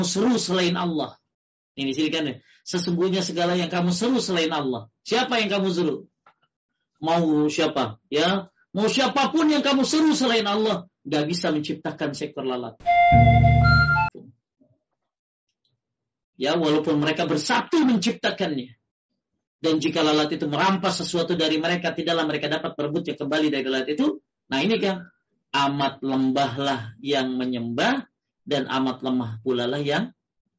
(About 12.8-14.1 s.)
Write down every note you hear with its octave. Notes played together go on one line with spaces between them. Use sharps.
F5
D2 A#2
F5
F6
A5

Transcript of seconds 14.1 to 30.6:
pun. Ya walaupun mereka bersatu menciptakannya dan jika lalat itu merampas sesuatu dari mereka, tidaklah mereka dapat merebutnya kembali dari lalat itu. Nah ini kan amat lembahlah yang menyembah dan amat lemah pula lah yang